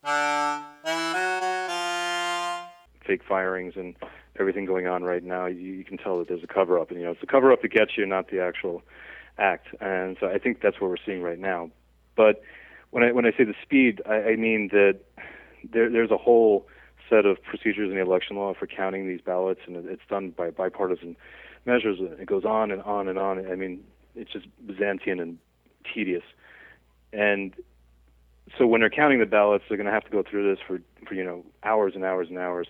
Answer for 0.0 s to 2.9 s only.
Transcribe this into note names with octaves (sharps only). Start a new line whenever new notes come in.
D3 D4
E3 E4
F#3 F#4
F#3 F#4
F3 F4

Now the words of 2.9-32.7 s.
fake firings and everything going on right now, you, you can tell that there's a cover up, and you know, it's the cover up that gets you, not the actual act. And so I think that's what we're seeing right now. But when I when I say the speed, I, I mean that there there's a whole set of procedures in the election law for counting these ballots, and it's done by bipartisan measures it. Goes on and on and on. I mean, it's just Byzantine and tedious. And so when they're counting the ballots, they're going to have to go through this for, for you know hours and hours and hours.